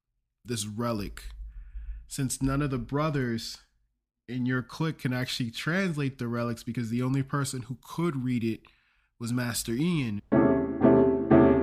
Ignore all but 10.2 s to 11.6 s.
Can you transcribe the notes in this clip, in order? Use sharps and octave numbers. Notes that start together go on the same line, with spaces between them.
E2 C3 E3 A3 C#4
E2 C3 E3 A3 C#4
E2 C3 E3 A3 C#4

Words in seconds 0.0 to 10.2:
This relic, since none of the brothers in your clique can actually translate the relics because the only person who could read it was Master Ian,